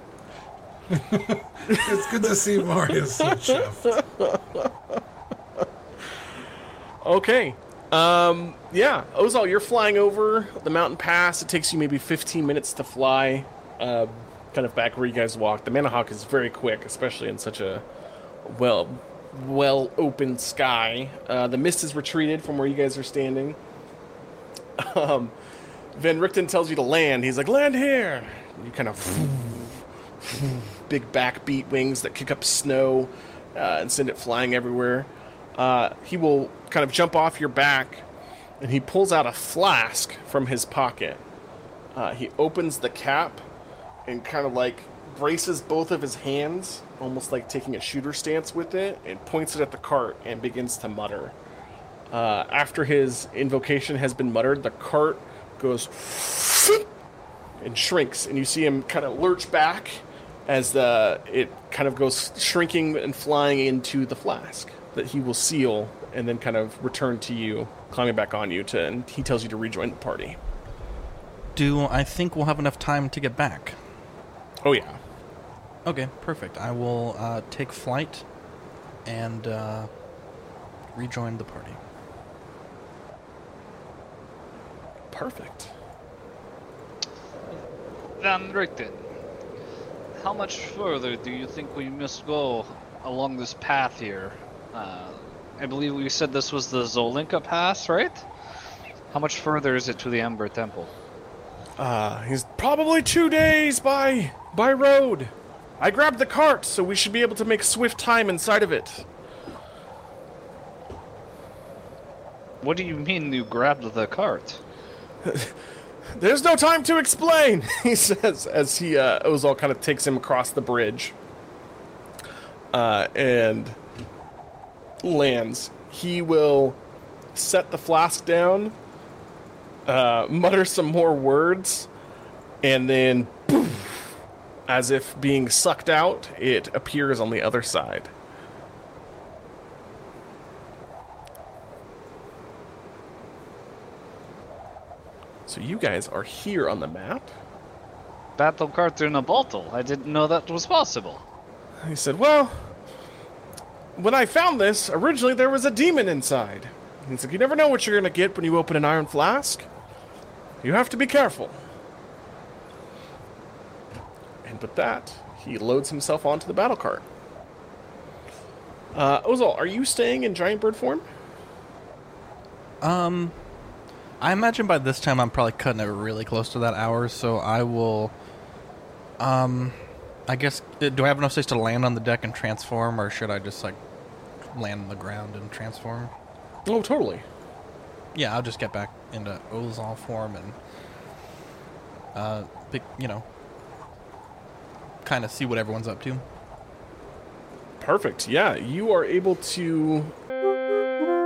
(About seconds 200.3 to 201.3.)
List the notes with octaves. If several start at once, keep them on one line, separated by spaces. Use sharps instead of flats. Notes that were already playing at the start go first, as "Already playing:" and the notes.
Already playing: C4
G4
G#4
D#4
F4